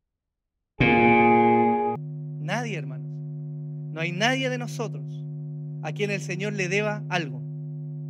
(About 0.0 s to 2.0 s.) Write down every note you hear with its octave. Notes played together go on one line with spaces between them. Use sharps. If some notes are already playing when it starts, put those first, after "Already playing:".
A#2 G#4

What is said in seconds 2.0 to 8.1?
Nadie, hermano. No hay nadie de nosotros a quien el Señor le deba algo.